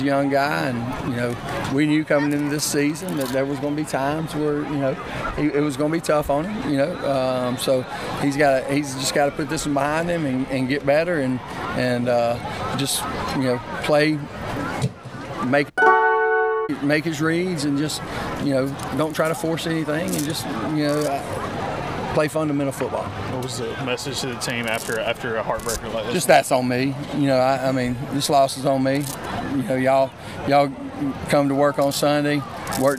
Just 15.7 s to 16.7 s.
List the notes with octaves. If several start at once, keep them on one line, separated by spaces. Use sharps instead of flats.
F#4 A4 F#5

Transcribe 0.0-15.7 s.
a young guy, and you know, we knew coming into this season that there was going to be times where you know he, it was going to be tough on him. You know, um, so he's got he's just got to put this one behind him and, and get better and and uh, just you know play make